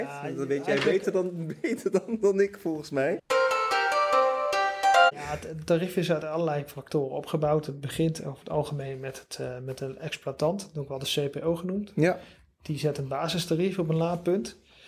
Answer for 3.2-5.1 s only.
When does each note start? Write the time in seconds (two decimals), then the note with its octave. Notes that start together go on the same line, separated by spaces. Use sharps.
3.30 C4 A#4
3.51 A4
3.71 G4 A#4
3.92 D5
4.13 C4
4.53 G4
4.83 G5
4.94 C4 F5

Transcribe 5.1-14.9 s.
Ja, het, het tarief is uit allerlei factoren opgebouwd. Het begint over het algemeen met, het, eh, met een exploitant, ook wel de CPO genoemd. Ja. Die zet een basistarief op een laadpunt.